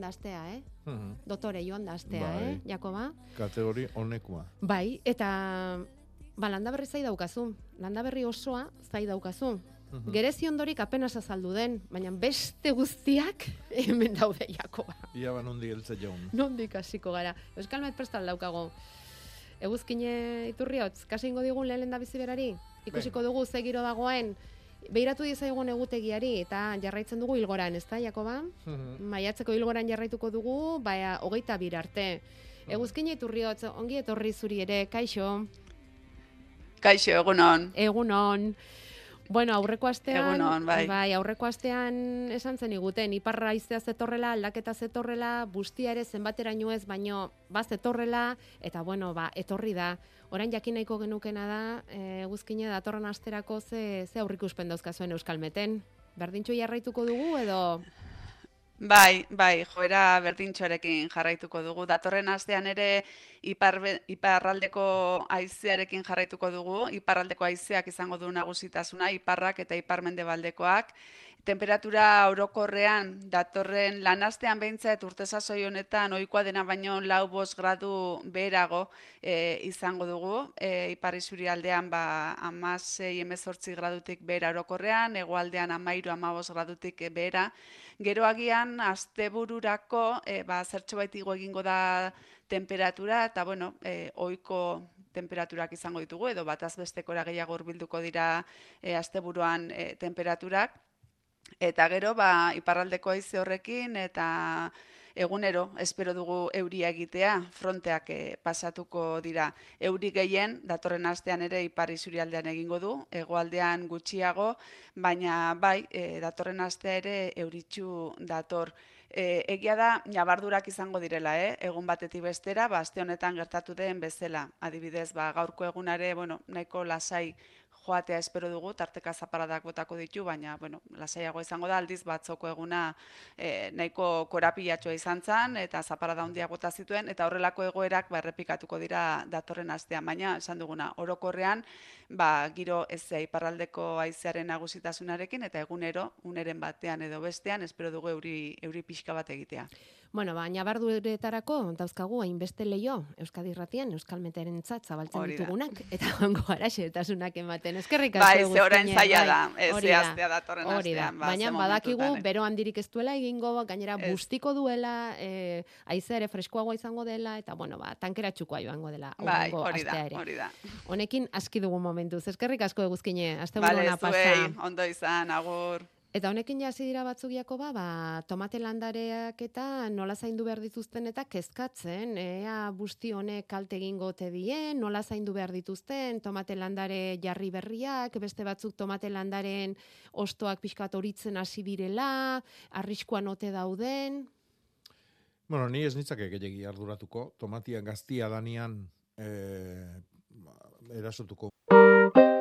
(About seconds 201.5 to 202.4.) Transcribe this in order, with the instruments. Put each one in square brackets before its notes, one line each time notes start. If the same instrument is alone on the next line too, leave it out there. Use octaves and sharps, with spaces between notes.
[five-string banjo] G3 [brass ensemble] A#4
[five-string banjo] C4 G4 C5 D#5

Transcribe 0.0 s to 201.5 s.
da astea, eh? Mhm. Dotore joan da astea, Bai. eh, Jakoba? Kategori honekua. Bai, eta ba, landaberri zai daukazu, landaberri osoa zai daukazu. Mhm. Gerezi ondorik apenas azaldu den, baina beste guztiak hemen daude Jakoba. Ia ba nondi geltze jaun. Nondik hasiko gara. Euskalmet prestal daukago. Eguzkine iturriotz, kasi ingo digun lehen da bizi berari? Ikusiko dugu ze giro dagoen, Beiratu dizaigun egutegiari eta jarraitzen dugu ilgoran, ezta, Jakoba? Maiatzeko ilgoran jarraituko dugu, baina hogeita bir arte. Eguzkine iturriotz, ongi etorri zuri ere, kaixo? Kaixo, egunon. Egunon. Bueno, aurreko astean, Egunon, bai. aurreko astean esan zen iguten, iparra iztea zetorrela, aldaketa zetorrela, bustia ere zenbateraino ez, baino, ba zetorrela, eta bueno, ba, etorri da. Orain jakin nahiko genukena da, e, guzkine datorren asterako ze, ze aurrikuspen dauzkazuen euskalmeten. Berdintxo jarraituko dugu edo... Bai, bai, joera berdintxoarekin jarraituko dugu. Datorren astean ere ipar, iparraldeko haizearekin jarraituko dugu. Iparraldeko haizeak izango du nagusitasuna, iparrak eta iparmendebaldekoak. Temperatura orokorrean datorren lanastean behintzat urte sasoi honetan ohikoa dena baino lau bost gradu beherago e, izango dugu. E, ipar aldean ba, amasei emezortzi gradutik behera orokorrean, hegoaldean amairu amabos gradutik behera. Gero agian, astebururako, e, ba, zertxo igo egingo da temperatura, eta bueno, e, oiko temperaturak izango ditugu, edo bataz bestekora gehiago hurbilduko dira e, asteburuan e, temperaturak. Eta gero, ba, iparraldeko haize horrekin, eta egunero espero dugu euria egitea, fronteak eh, pasatuko dira. Euri gehien, datorren astean ere ipar isurialdean egingo du, hegoaldean gutxiago, baina bai, eh, datorren astea ere euritxu dator. E, egia da, nabardurak izango direla, eh? egun batetik bestera, ba, honetan gertatu den bezala. Adibidez, ba, gaurko egunare, bueno, nahiko lasai joatea espero dugu, tarteka zaparadak botako ditu, baina, bueno, lasaiago izango da, aldiz batzoko eguna e, nahiko korapilatxoa izan zen, eta zaparada handiak bota zituen, eta horrelako egoerak ba, errepikatuko dira datorren astean, baina, esan duguna, orokorrean, ba, giro ez iparraldeko haizearen nagusitasunarekin, eta egunero, uneren batean edo bestean, espero dugu euri, euri pixka bat egitea. Bueno, baina barduetarako dauzkagu hainbeste leio Euskadi Irratian Euskalmeteren tzat zabaltzen ditugunak eta ongo gara xetasunak ematen. Eskerrik asko. Bai, ze orain zaila bai. da, ez zehaztea datorren astean, ba, Baina badakigu eh. bero handirik ez duela egingo, gainera Ez. bustiko duela, eh, haize ere freskoagoa izango dela eta bueno, ba tankeratxukoa joango dela Bai, hori da, hori da. Honekin aski dugu momentuz. Eskerrik asko eguzkine. Aste Bale, pasa. zuei, ondo izan, agur. Eta honekin ja hasi dira batzuk Jakoba, ba, tomate landareak eta nola zaindu behar dituzten eta kezkatzen, ea busti honek kalte egingo ote dien, nola zaindu behar dituzten, tomate landare jarri berriak, beste batzuk tomate landaren ostoak pixkat horitzen hasi direla, arriskuan ote dauden, Bueno, ni ez nitzake gehiagi arduratuko. Tomatia gaztia danian eh, erasotuko